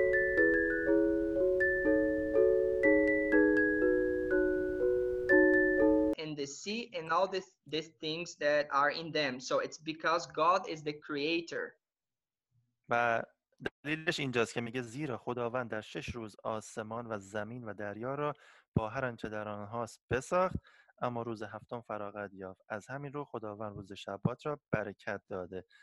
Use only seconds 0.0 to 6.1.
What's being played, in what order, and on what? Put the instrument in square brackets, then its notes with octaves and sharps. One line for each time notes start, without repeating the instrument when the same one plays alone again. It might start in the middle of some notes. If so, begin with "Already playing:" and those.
Already playing: [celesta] F#4 A4 C#5 B6
A6
E4 G#4 B4 A6
G#6
F#6
E4 G#4 C#5
F#4 C#5
A6
D#4 A4 C#5
F#4 A4 C#5
D#4 G#4 C#5 B6
B6
D#4 G#4 B4 G#6
G#6
D#4 F#4 B4
D#4 F#4 C#5 F#6
F#4 B4
D#4 F#4 C#5 A6
A6
D#4 A4 C#5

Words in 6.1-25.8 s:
and the sea and all these, these things that are in them. So it's because God is the creator. و دلیلش اینجاست که میگه زیرا خداوند در شش روز آسمان و زمین و دریا را با هر آنچه در آنهاست بساخت اما روز هفتم فراغت یافت از همین رو خداوند روز شبات را برکت داده